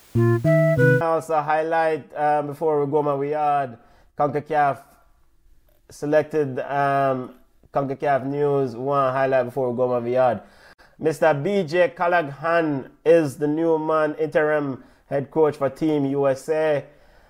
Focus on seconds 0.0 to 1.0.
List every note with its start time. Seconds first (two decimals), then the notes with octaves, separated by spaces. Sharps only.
0.15 A#2 F4
0.44 D#3 E5
0.77 C3 D#3 B4